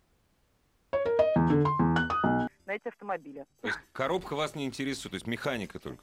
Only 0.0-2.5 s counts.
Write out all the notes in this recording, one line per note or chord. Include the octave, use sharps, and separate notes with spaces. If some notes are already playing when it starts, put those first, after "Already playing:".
C#5
A#4
D#5
E2
D3
C6
E2
F#6
D#6
B1